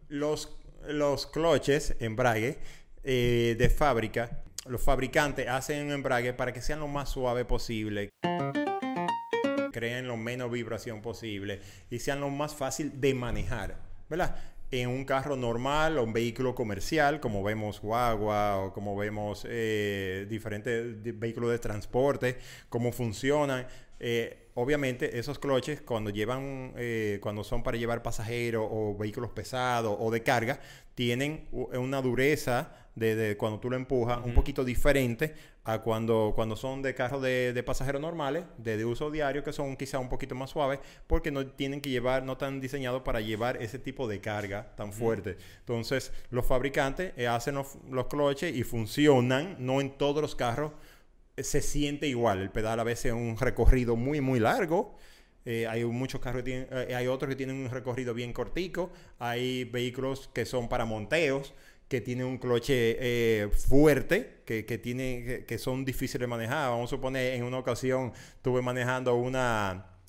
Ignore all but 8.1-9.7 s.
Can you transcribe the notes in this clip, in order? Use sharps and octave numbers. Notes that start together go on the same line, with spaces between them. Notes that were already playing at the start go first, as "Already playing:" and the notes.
F3
C#3
D4
G4
C4
F3
A#5
A#4
C#4
C#4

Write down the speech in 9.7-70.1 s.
creen lo menos vibración posible y sean lo más fácil de manejar, ¿verdad? En un carro normal o un vehículo comercial, como vemos guagua o como vemos eh, diferentes vehículos de transporte, cómo funcionan. Eh, obviamente esos cloches cuando llevan, eh, cuando son para llevar pasajeros o vehículos pesados o de carga, tienen una dureza de, cuando tú lo empujas un poquito diferente a cuando, cuando son de carros de, pasajeros normales, de, uso diario, que son quizá un poquito más suaves, porque no tienen que llevar, no están diseñados para llevar ese tipo de carga tan fuerte. Entonces, los fabricantes eh, hacen los, los cloches y funcionan, no en todos los carros se siente igual. El pedal a veces es un recorrido muy, muy largo. Eh, hay muchos carros que tienen, eh, hay otros que tienen un recorrido bien cortico. Hay vehículos que son para monteos que tiene un cloche eh, fuerte, que, que que, que son difíciles de manejar. Vamos a suponer, en una ocasión estuve manejando una